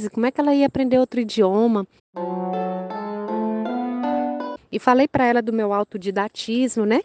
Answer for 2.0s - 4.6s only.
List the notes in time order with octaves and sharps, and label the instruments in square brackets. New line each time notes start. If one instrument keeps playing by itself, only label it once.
[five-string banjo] F3 [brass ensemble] F#3
[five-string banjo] A4
[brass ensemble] G#3 [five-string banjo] A4
[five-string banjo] F3 [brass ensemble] A3
[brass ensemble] B3 [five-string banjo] F5
[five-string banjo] D4
B4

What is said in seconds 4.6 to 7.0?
E falei para ela do meu autodidatismo, né?